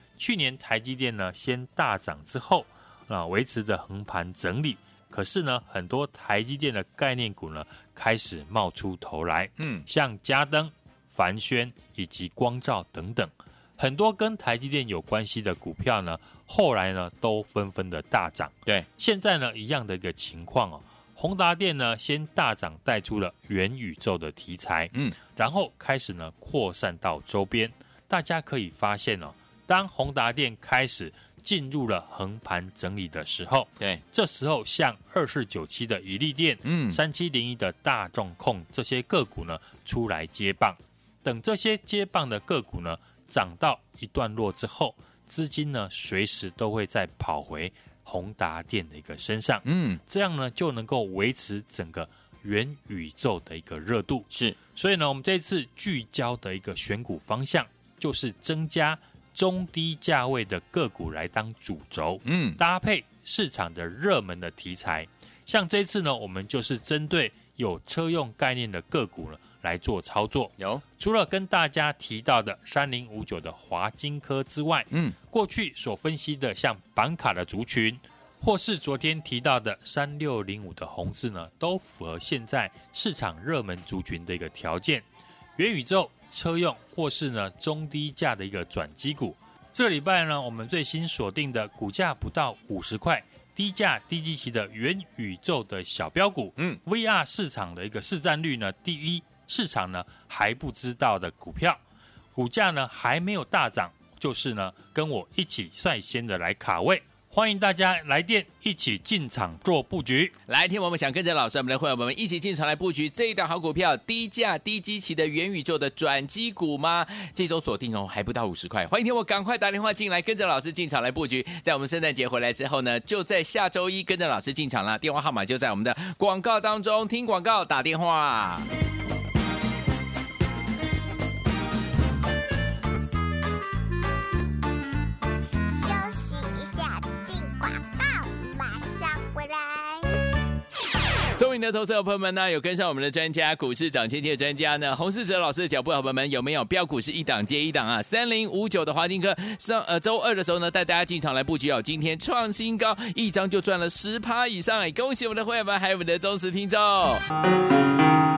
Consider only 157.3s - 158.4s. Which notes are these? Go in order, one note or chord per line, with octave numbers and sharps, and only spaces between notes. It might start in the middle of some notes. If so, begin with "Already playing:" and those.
Already playing: D#3
F#3
C#3
D#3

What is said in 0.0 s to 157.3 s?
去年台积电呢先大涨之后啊，维持着横盘整理。可是呢，很多台积电的概念股呢开始冒出头来，嗯，像嘉登、凡轩以及光照等等，很多跟台积电有关系的股票呢，后来呢都纷纷的大涨。对，现在呢一样的一个情况哦，宏达电呢先大涨，带出了元宇宙的题材，嗯，然后开始呢扩散到周边，大家可以发现哦。当宏达电开始进入了横盘整理的时候，对，这时候像二四九七的宜利电，嗯，三七零一的大众控这些个股呢出来接棒，等这些接棒的个股呢涨到一段落之后，资金呢随时都会再跑回宏达电的一个身上，嗯，这样呢就能够维持整个元宇宙的一个热度。是，所以呢，我们这次聚焦的一个选股方向就是增加。中低价位的个股来当主轴，嗯，搭配市场的热门的题材，像这次呢，我们就是针对有车用概念的个股呢来做操作。有，除了跟大家提到的三零五九的华金科之外，嗯，过去所分析的像板卡的族群，或是昨天提到的三六零五的宏致呢，都符合现在市场热门族群的一个条件。元宇宙、车用或是呢中低价的一个转机股。这礼拜呢，我们最新锁定的股价不到五十块、低价低基期的元宇宙的小标股，嗯，VR 市场的一个市占率呢，第一，市场呢还不知道的股票，股价呢还没有大涨，就是呢跟我一起率先的来卡位。欢迎大家来电一起进场做布局。来，听我们想跟着老师，我们的会员们一起进场来布局这一档好股票，低价低基期的元宇宙的转机股吗？这周锁定哦，还不到五十块。欢迎听我赶快打电话进来，跟着老师进场来布局。在我们圣诞节回来之后呢，就在下周一跟着老师进场了。电话号码就在我们的广告当中，听广告打电话。So 的投资者朋友们呢，有跟上我们的专家股市涨千千的专家呢，洪世哲老师的脚步，好朋友们有没有标股是一档接一档啊？三零五九的华金科上呃周二的时候呢，带大家进场来布局哦，今天创新高，一张就赚了十趴以上哎，恭喜我们的会员们，还有我们的忠实听众。